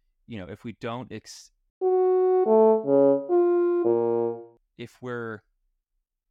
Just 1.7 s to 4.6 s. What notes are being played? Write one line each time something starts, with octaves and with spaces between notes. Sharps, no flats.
F#4
A3
C#3
F4
A#2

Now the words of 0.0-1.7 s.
you know, if we don't ex-